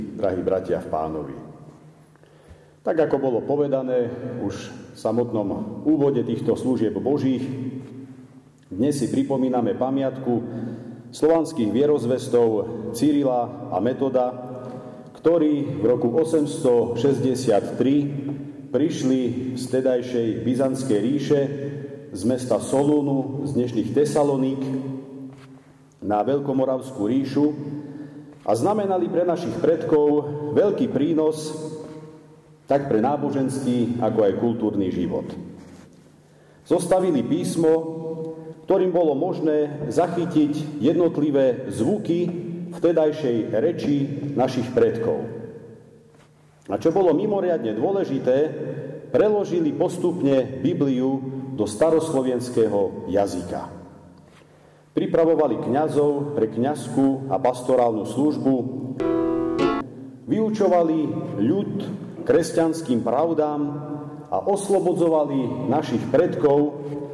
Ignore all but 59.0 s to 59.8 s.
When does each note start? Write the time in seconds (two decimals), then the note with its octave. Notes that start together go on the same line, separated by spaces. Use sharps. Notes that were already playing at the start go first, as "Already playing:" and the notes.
Already playing: B2 G3 B3 E4
59.59 A3 C#4 F4 A4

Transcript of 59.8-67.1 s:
vyučovali ľud kresťanským pravdám a oslobodzovali našich predkov,